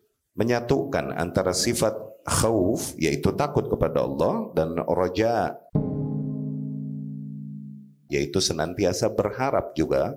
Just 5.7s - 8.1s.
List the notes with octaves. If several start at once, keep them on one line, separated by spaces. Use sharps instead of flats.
D3 G#3 C4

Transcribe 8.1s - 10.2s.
yaitu senantiasa berharap juga